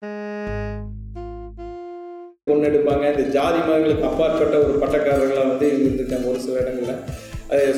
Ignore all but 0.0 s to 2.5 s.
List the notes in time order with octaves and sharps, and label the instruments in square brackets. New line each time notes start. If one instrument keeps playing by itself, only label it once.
[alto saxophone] G#3
[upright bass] G#1
[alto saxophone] F4
F4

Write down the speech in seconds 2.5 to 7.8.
பொண்ணு எடுப்பாங்க. இந்த ஜாதி மதங்களுக்கு அப்பாற்பட்ட ஒரு பட்டக்காரர்களாக வந்து இவங்க இருந்திருக்காங்க ஒரு சில இடங்களில். அது